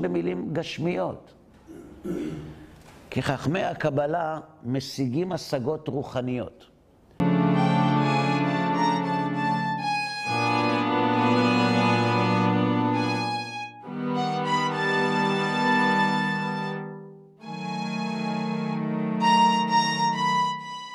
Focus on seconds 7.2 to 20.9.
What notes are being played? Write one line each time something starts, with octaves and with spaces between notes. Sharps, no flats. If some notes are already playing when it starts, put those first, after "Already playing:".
Already playing: C#3 F3 A3 D4
G5
G#5
A5
A#5
A5
A5
G#5
A#2 F#3 B3 D4
G#5
G#5
D#3 G3 B3
F#5
B5
A5
D#3 F#3 A3 G#5
A#5
A#5
B5
B5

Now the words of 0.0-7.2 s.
במילים גשמיות? כי חכמי הקבלה משיגים השגות רוחניות.